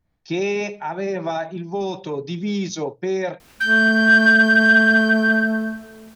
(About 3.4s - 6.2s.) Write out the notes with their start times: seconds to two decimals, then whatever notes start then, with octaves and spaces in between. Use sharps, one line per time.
3.60 A3 G6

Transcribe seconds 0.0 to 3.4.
che aveva il voto diviso per